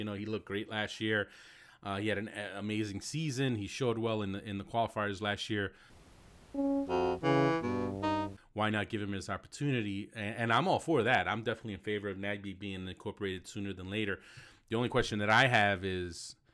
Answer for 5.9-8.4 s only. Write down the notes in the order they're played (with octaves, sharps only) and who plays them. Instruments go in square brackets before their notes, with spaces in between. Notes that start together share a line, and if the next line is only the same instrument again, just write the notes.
[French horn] C#4
[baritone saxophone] F2 [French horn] F#4
[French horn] C#3 [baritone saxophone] E3
[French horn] G2 [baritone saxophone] B2
[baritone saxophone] D#4